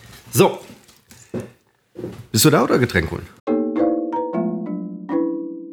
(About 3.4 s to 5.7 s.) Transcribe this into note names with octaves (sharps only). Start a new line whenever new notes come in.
A#3 B3 D#4 G4 A4 C#5
D#4 E4 B4 C5 D5 F5
B4 A#5
F3 G#3 A3 B3 F4 E5
F#3 D4
C#4 D4 E4 B4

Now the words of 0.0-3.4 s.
So. Bist du da oder Getränk holen?